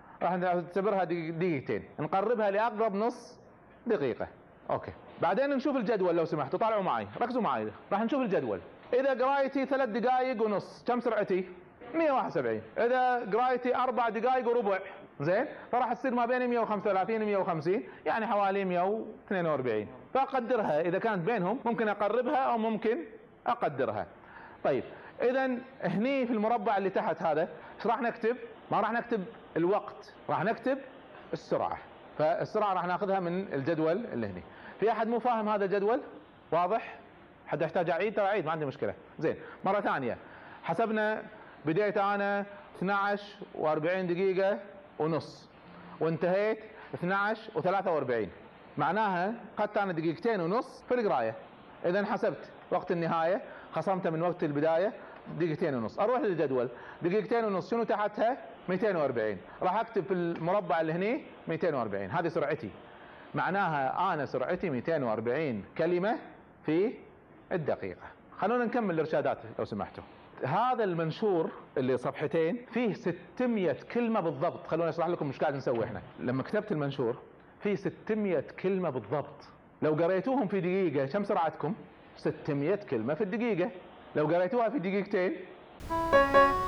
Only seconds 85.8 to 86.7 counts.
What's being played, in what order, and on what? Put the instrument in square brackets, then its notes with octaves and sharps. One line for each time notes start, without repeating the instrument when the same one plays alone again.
[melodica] E4
[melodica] C#4 [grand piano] C#5
[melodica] F#4 [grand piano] C#5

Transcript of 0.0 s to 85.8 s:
راح نعتبرها دقيقتين. نقربها لأقرب نص دقيقة. أوكي. بعدين نشوف الجدول لو سمحتوا طالعوا معي. ركزوا معي. راح نشوف الجدول. إذا قرايتي ثلاث دقائق ونص كم سرعتي؟ 171 إذا قرايتي أربع دقائق وربع. زين؟ فراح تصير ما بين 135 و 150 يعني حوالي 142 فأقدرها. إذا كانت بينهم ممكن أقربها أو ممكن أقدرها. طيب. إذا هني في المربع اللي تحت هذا إيش راح نكتب؟ ما راح نكتب الوقت راح نكتب السرعة. فالسرعه راح ناخذها من الجدول اللي هني. في أحد مو فاهم هذا الجدول؟ واضح؟ حد يحتاج أعيد؟ ترى أعيد ما عندي مشكلة. زين مرة ثانية. حسبنا بديت أنا 12 و40 دقيقة ونص. وانتهيت 12 و43 معناها اخذت أنا دقيقتين ونص في القراية. إذا حسبت وقت النهاية خصمته من وقت البداية دقيقتين ونص. أروح للجدول. دقيقتين ونص شنو تحتها؟ 240 راح أكتب في المربع اللي هني 240 هذه سرعتي. معناها أنا سرعتي 240 كلمة في الدقيقة. خلونا نكمل الإرشادات لو سمحتوا. هذا المنشور اللي صفحتين فيه 600 كلمة بالضبط. خلونا أشرح لكم مش قاعد نسوي إحنا. لما كتبت المنشور فيه 600 كلمة بالضبط. لو قريتوهم في دقيقة كم سرعتكم؟ 600 كلمة في الدقيقة. لو قريتوها في دقيقتين